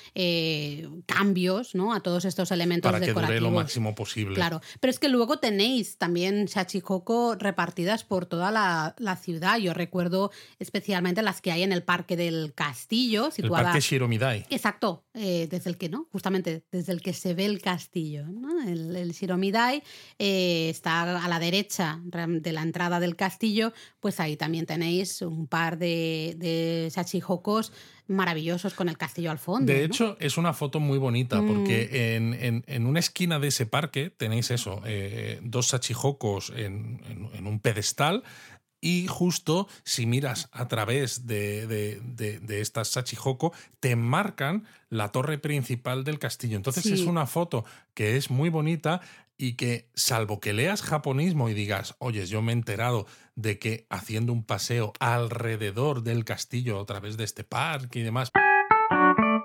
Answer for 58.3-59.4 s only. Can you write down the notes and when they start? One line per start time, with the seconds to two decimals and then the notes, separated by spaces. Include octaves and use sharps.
58.36 G4 G#5
58.71 A4
58.91 F#3 D4 F#4
59.18 A3 D5